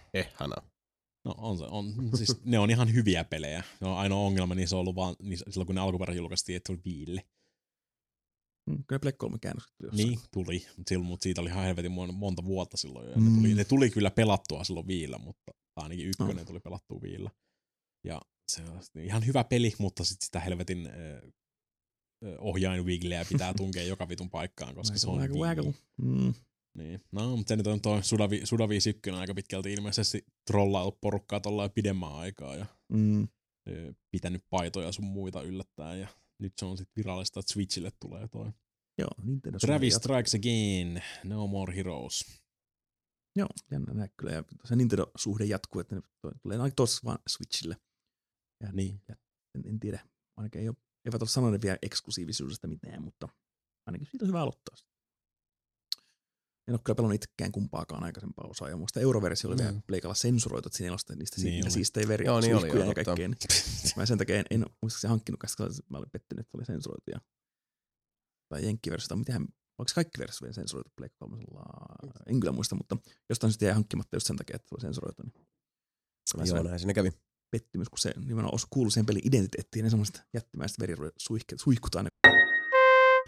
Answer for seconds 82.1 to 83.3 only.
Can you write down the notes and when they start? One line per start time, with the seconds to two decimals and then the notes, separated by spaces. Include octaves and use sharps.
82.24 A#6
82.74 C5